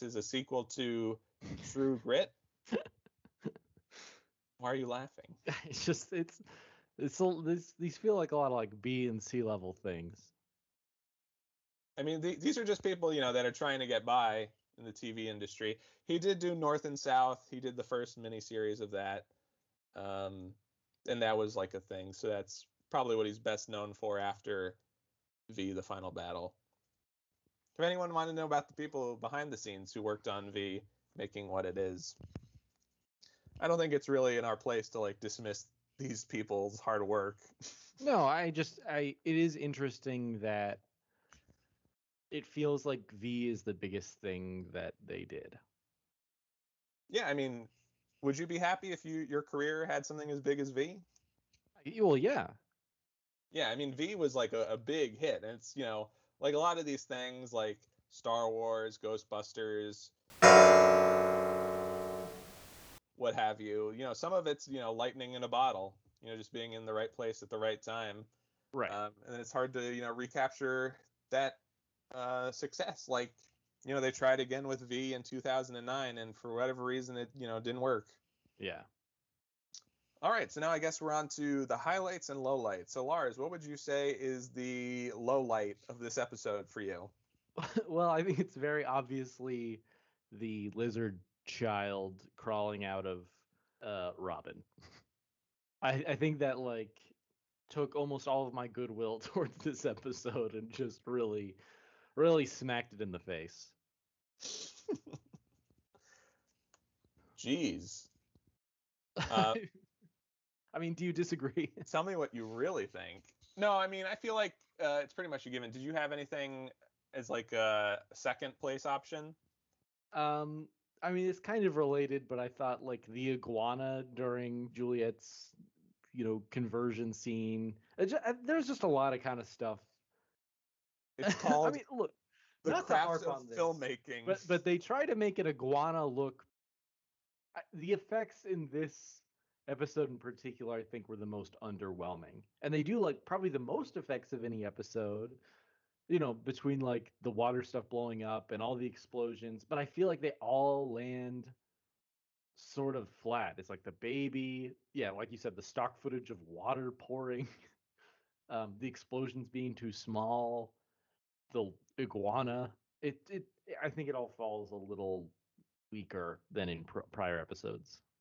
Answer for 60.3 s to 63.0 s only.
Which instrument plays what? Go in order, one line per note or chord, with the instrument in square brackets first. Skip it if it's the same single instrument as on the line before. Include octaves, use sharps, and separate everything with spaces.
[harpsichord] F#2 D3 B4 F5